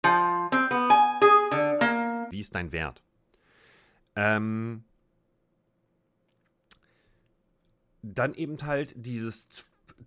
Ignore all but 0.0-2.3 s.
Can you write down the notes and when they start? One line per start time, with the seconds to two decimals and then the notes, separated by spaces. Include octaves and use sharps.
0.04 F3
0.52 C4
0.71 B3
0.90 G#5
1.22 G#4
1.51 D3
1.81 A#3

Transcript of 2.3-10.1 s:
Wie ist dein Wert? Ähm, dann eben halt dieses